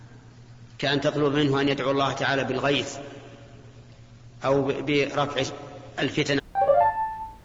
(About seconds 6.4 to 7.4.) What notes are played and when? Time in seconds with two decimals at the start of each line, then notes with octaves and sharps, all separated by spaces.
6.55 G5
6.62 C#5
6.68 D5
6.74 F5
6.81 A5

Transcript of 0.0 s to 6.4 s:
كأن تطلب منه أن يدعو الله تعالى بالغيث أو برفع الفتن